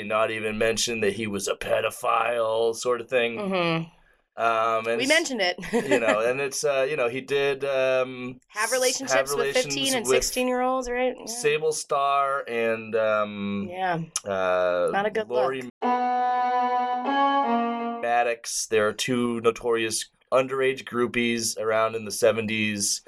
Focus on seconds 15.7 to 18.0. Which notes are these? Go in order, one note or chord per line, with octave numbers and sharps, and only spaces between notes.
B3
C#4
A#3